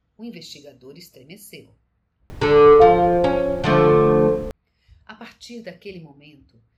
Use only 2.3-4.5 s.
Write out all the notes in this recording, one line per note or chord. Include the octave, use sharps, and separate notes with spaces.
D3 A4
F3
C#4
D3 F3 A3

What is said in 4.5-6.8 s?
A partir daquele momento,